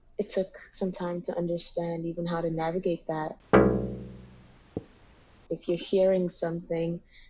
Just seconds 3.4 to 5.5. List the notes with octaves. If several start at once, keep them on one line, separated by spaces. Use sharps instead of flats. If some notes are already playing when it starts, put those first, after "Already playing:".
B1 G3 G#3 C#4 E4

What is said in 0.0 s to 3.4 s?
it took some time to understand even how to navigate that.